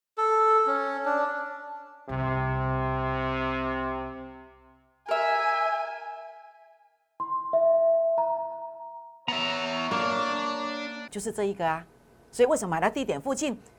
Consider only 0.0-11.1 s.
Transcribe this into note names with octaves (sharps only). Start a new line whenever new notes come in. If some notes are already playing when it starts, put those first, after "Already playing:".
A4
C#4
D4
C2 C3
A#4 E5 G#5
C6
E5
A#5
B3 C#5 E5 A#5
A#3 D4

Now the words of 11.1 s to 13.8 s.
就是这一个啊。所以为什么买到低点附近？